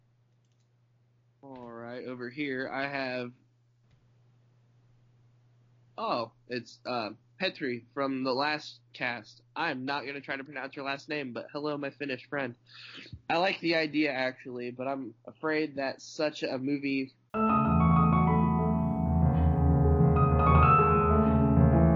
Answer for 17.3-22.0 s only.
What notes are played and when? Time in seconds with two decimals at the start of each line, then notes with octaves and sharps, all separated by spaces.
17.34 A3 E6
17.49 C#3 D#6
17.65 E2 D#6
17.80 E2 C#6
17.91 C#6
17.96 A3 D#6
18.12 F#3 C#6
18.27 A3 B5
18.44 F#3
18.59 A3
18.75 C#3
18.91 E2
19.06 E2
19.22 D#2
19.38 C#3
19.53 C#3
19.69 D#2
19.84 G#3
20.00 D#2
20.16 D#2 D#6
20.31 D#2
20.39 D#6
20.47 D#2 C#6
20.55 D#6
20.63 D#2 E6
20.79 G#3
20.95 D#2
21.10 A3
21.26 C#3
21.41 C#3
21.56 D#2
21.73 E3